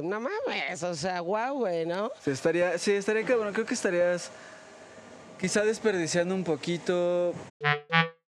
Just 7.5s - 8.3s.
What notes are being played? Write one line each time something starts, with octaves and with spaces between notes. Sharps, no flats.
D3
E3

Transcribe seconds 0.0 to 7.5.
No mames, o sea, guau, güey, ¿no? Sí, estaría, sí, estaría cabrón. Creo que estarías quizá desperdiciando un poquito